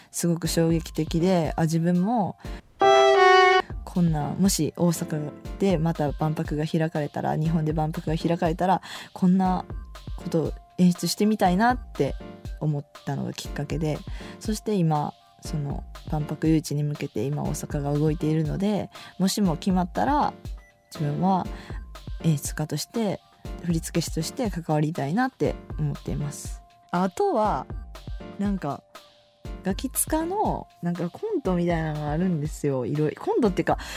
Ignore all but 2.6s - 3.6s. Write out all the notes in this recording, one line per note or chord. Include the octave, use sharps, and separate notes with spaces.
G4 E5
F#4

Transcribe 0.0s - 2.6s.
すごく衝撃的であ自分も